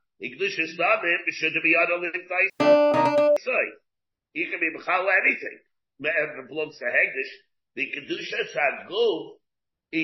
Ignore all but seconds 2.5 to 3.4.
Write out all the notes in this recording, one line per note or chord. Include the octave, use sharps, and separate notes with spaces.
D3 F3 A3 C4 D4
C3 D#3 A#3 D4 D#4
D4
D4